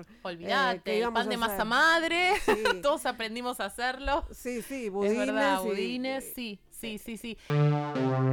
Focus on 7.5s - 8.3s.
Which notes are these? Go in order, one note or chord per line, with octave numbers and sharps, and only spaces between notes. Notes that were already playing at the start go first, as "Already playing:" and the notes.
Already playing: D3
C3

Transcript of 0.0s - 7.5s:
eh, Olvídate, ¿qué el íbamos pan de masa madre, Sí. todos aprendimos a hacerlo. Sí, sí, Es budines. y- budines, sí, sí, sí, sí.